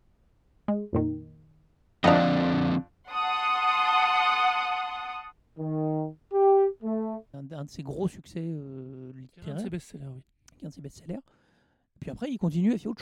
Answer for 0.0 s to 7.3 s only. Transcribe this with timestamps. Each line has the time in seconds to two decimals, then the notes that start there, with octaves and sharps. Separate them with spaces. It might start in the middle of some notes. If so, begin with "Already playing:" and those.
0.68 G#3
0.93 F2 A#2 D#3
2.04 F2 D3 F3 C4 D4 D#5 F#5 A#5
3.11 F#5 A5 C6 D#6
5.59 D#3
6.32 G4
6.83 A3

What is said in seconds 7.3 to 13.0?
un, un de ses gros succès euh, C'est un de littéraires, ses best-sellers, oui. qui est un de ses best-sellers. Puis après, il continue à faire autre